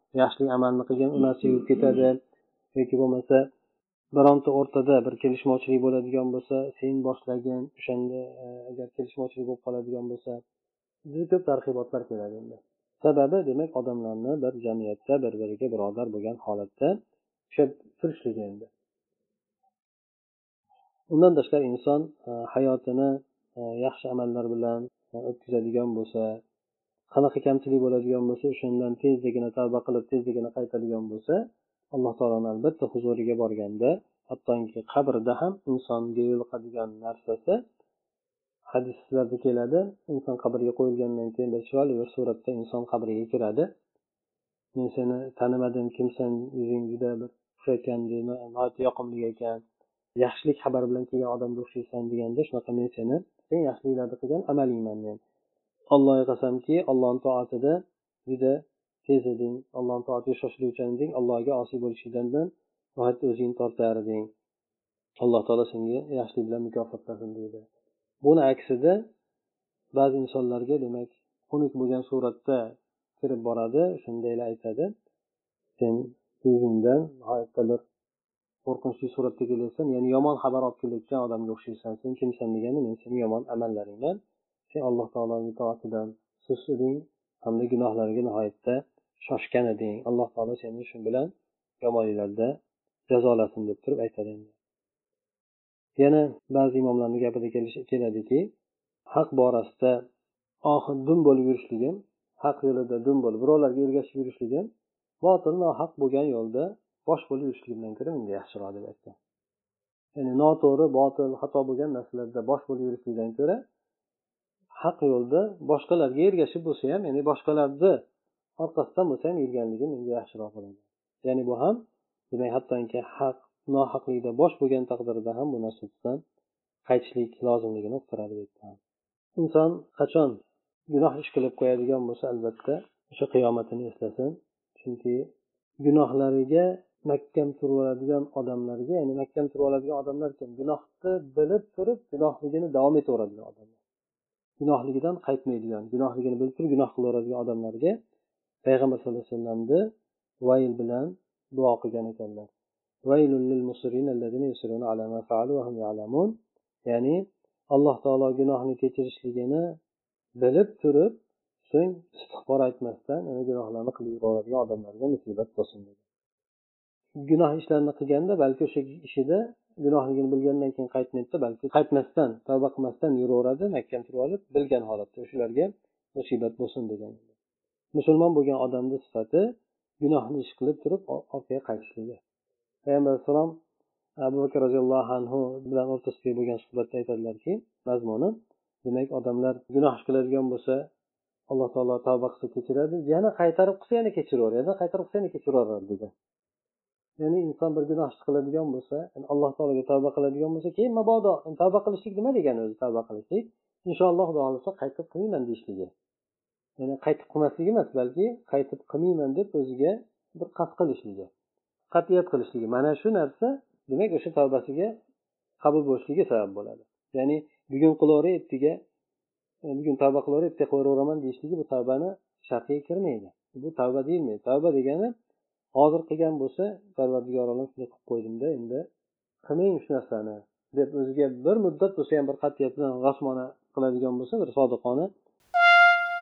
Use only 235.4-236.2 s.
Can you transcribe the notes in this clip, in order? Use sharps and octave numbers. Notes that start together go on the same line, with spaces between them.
F5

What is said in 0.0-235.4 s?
yaxshilik amalni qilgin u narsa yurib ketadi. Yoki bo'lmasa bironta o'rtada bir kelishmovchilik bo'ladigan bo'lsa sen boshlagin o'shanda e, agar kelishmovchilik bo'lib qoladigan bo'lsa juda ko'p targ'ibotlar keladi unda sababi demak odamlarni bir jamiyatda bir biriga birodar bo'lgan holatda ushlab turishligi endi. Undan tashqari inson e, hayotini e, yaxshi amallar bilan o'tkazadigan bo'lsa qanaqa kamchilik bo'ladigan bo'lsa o'shandan tezligina tavba qilib tezligina qaytadigan bo'lsa alloh taoloni albatta huzuriga borganda hattoki qabrda ham insonga yo'liqadigan narsasi hadislarda keladi. Inson qabrga qo'yilgandan keyin bir chiroyli bir suratda inson qabriga kiradi. Men seni tanimadim kimsan yuzing juda bir xushayotgan yoqimli ekan yaxshilik xabar bilan kelgan odamga o'xshaysan deganda shunaqa men seni sen yaxshiliklarni qilgan amalingman men. Allohga qasamki allohni toatida juda tez eding allohni toatiga shoshiluvchan eding allohga osiy bo'lishingdan nihoyatda o'zingni tortar eding alloh taolo senga yaxshilik bilan mukofotlasin deydi. Buni aksida ba'zi insonlarga demak xunuk bo'lgan suratda kirib boradi shundaylar aytadi. Sen o'zingdan nihoyatda bir qo'rqinchli suratda kelyapsan ya'ni yomon xabar olib kelayotgan odamga o'xshaysan sen kimsan degani men seni yomon amallaringman sen alloh taoloni itoatidan sus eding hamda gunohlarga nihoyatda shoshgan eding alloh taolo seni shu bilan yomonliklarda jazolasin deb turib aytadi yana ba'zi imomlarni gapida keladiki haq borasida oxir dum bo'lib yurishligim haq yo'lida dum bo'lib birovlarga ergashib yurishligim botil nohaq bo'lgan yo'lda bosh bo'lib yurishligimdan ko'ra menga yaxshiroq deb aytgan ya'ni noto'g'ri botil xato bo'lgan narsalarda bosh bo'lib yurishlikdan ko'ra haq yo'lda boshqalarga ergashib bo'lsa ham ya'ni boshqalarni orqasidan bo'lsa ham yurganligi menga yaxshiroq bo'ladi. Ya'ni bu ham demak hattoki haq nohaqlikda bosh bo'lgan taqdirda ham bu narsadan qaytishlik lozimligini uqtiradi inson qachon gunoh ish qilib qo'yadigan bo'lsa albatta o'sha qiyomatini eslasin. Chunki gunohlariga mahkam turib oladigan odamlarga ya'ni mahkam turib oladigan odamlar kim? Gunohni bilib turib gunohligini davom etaveradigan odamlar. Gunohligidan qaytmaydigan gunohligini bilib turib gunoh qilaveradigan odamlarga payg'ambar sallallohu alayhi vasallamni vayl bilan duo qilgan ekanlar. Ya'ni alloh taolo gunohni kechirishligini bilib turib so'ng istig'for aytmasdan yana gunohlarni qilib yuboradigan odamlarga musibat bo'lsin dedi. Gunoh ishlarni qilganda balki o'sha ishida gunohligini bilgandan keyin qaytmaydida balki qaytmasdan tavba qilmasdan yuraveradi mahkam turib olib bilgan holatda o'shalarga musibat bo'lsin degan. Musulmon bo'lgan odamni sifati gunohni ish qilib turib orqaga qaytishligi. Payg'ambar alayhissalom abu bakr roziyallohu anhu bilan o'rtasidagi bo'lgan suhbatda aytadilarki mazmuni demak odamlar gunoh ish qiladigan bo'lsa alloh taolo tavba qilsa kechiradi yana qaytarib qilsa yana kechiraveradi qaytarib qilsa yana kechiraveradi dedi. Ya'ni inson bir gunoh ish qiladigan bo'lsa alloh taologa tavba qiladigan bo'lsa keyin mabodo tavba qilishlik nima degani o'zi tavba qilishlik? Inshaalloh xudo xohlasa qaytib qilmayman deyishligi. Ya'ni qaytib qilmasligi emas balki qaytib qilmayman deb o'ziga bir qasd qilishligi. Qat'iyat qilishligi. Mana shu narsa demak o'sha tavbasiga qabul bo'lishligiga sabab bo'ladi. Ya'ni bugun qilaveray ertaga e, bugun tavba qilaveray ertaga qilaveraman deyishligi bu tavbani shartiga kirmaydi. Bu tavba deyilmaydi tavba degani hozir qilgan bo'lsa parvardigor shunday qilib qo'ydimda endi qilmang shu narsani deb o'ziga bir muddat bo'lsa ham bir qat'iyat bilan rasmona qiladigan bo'lsa bir sodiqona